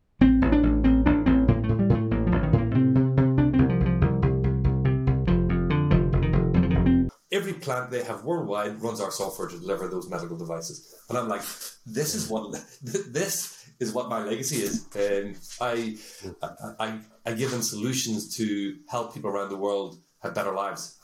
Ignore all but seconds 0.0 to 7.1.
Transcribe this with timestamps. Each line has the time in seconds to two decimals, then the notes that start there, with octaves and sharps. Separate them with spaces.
0.21 A1 C4
0.42 A1
0.52 D4
0.63 A1
0.84 A1 C4
1.06 A1 D4
1.26 A1 C4
1.48 A2 A#3
1.64 A3
1.69 A2
1.79 G3
1.90 A2 A3
2.11 A1 A#3
2.27 F3
2.32 A1
2.43 D#3
2.53 A2
2.58 A#3
2.75 C3 C4
2.95 C3
3.17 C3
3.37 C2 D4
3.54 C2 C4
3.69 F3
3.80 C2
3.86 F3
4.01 C2
4.22 C2
4.44 C2
4.64 C2
4.85 C3
5.07 C2
5.27 F1 F3
5.49 F2
5.70 D3
5.91 F1 F3
6.13 F1
6.22 D#3
6.33 F1
6.54 F2 G3
6.63 F3
6.70 F1 D#3
6.86 C4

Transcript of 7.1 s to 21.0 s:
every plant they have worldwide runs our software to deliver those medical devices. And I'm like, this is what this is what my legacy is. And I, I, I give them solutions to help people around the world have better lives.